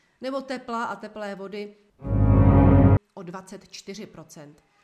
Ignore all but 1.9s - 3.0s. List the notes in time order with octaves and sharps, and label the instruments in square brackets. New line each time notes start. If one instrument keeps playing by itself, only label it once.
[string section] G#1 F#2 C#3